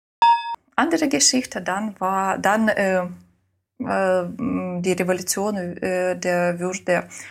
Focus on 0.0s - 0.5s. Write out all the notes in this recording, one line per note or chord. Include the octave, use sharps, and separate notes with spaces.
A#5